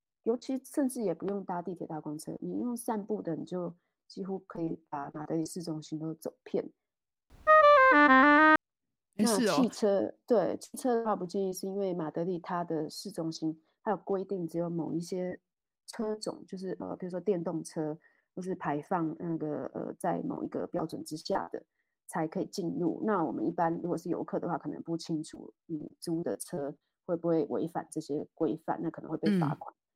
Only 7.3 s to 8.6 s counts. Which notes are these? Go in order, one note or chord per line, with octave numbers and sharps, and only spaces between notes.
D#5
D5
C5
D4
C4
D4
D#4